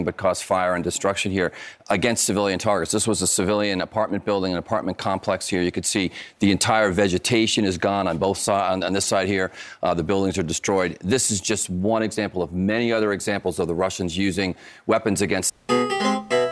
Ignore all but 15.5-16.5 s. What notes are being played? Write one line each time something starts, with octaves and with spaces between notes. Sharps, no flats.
B2 G#4
G4
G#3 C4
B2 E4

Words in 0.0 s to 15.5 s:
but cause fire and destruction here against civilian targets. This was a civilian apartment building, an apartment complex here. You could see the entire vegetation is gone on both sides. On, on this side here, uh, the buildings are destroyed. This is just one example of many other examples of the Russians using weapons against